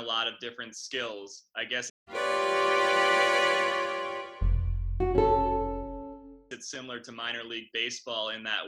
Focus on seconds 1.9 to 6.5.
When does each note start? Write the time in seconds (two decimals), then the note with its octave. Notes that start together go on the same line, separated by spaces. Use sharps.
2.12 F4 G4 B4 C#5 D5
4.41 F1
5.00 F#4
5.15 C#4 A4